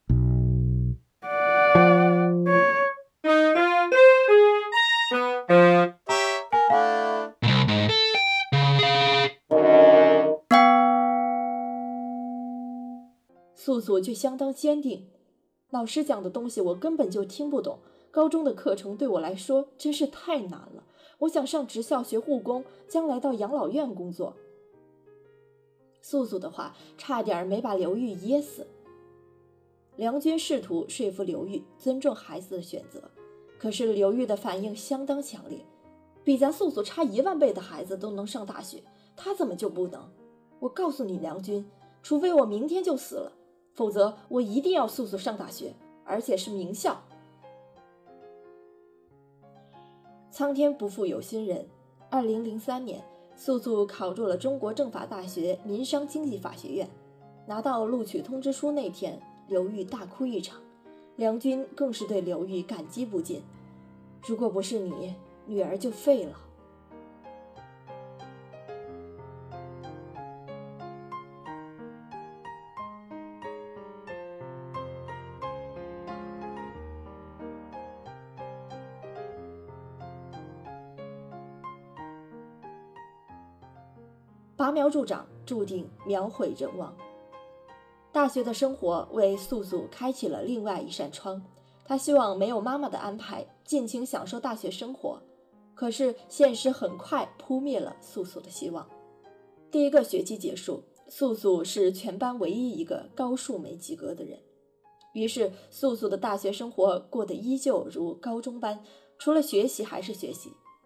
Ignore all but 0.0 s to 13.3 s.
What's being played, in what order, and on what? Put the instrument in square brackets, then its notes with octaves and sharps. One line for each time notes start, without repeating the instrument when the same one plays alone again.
[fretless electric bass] B1
[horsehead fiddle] D5 F#5
[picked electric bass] F3
[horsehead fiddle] C#5
[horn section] D#4
F4
C5
G#4
A#5
B3
F3
[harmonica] G4 C#5 E5 [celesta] A#5
[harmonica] A#4 [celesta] G#5
[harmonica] A3 D4 E4 [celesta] F5 F#5
[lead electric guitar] C2 A#2
G#2
A4
G5
C#3
G#4 F5
[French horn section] F#2 D3 [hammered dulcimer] D#3
[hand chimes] B3 F5 G5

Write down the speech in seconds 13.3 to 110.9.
素素却相当坚定：“老师讲的东西我根本就听不懂。”高中的课程对我来说真是太难了，我想上职校学护工，将来到养老院工作。素素的话差点没把刘玉噎死。梁军试图说服刘玉尊重孩子的选择，可是刘玉的反应相当强烈，比咱素素差一万倍的孩子都能上大学，他怎么就不能？我告诉你，梁军，除非我明天就死了，否则我一定要素素上大学，而且是名校。苍天不负有心人，二零零三年，素素考入了中国政法大学民商经济法学院。拿到录取通知书那天，刘玉大哭一场，梁军更是对刘玉感激不尽。如果不是你，女儿就废了。拔苗助长，注定苗毁人亡。大学的生活为素素开启了另外一扇窗，她希望没有妈妈的安排，尽情享受大学生活。可是现实很快扑灭了素素的希望。第一个学期结束，素素是全班唯一一个高数没及格的人。于是，素素的大学生活过得依旧如高中般，除了学习还是学习。